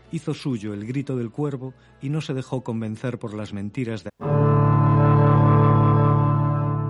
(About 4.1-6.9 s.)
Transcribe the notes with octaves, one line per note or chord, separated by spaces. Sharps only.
A1 D3